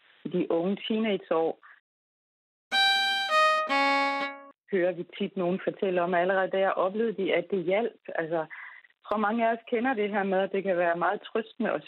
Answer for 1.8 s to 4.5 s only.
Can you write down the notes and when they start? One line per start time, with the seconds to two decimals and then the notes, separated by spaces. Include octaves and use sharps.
2.72 G5
3.30 D#5
3.69 C#4